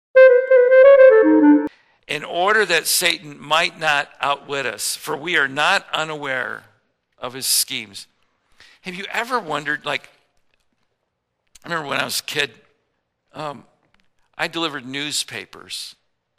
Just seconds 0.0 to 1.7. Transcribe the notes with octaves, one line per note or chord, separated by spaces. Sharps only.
C5
B4
C5
B4
C5
C#5
C5
A4
D#4
D4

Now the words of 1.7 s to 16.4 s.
in order that Satan might not outwit us, for we are not unaware of his schemes. Have you ever wondered, like, I remember when I was a kid, um, I delivered newspapers.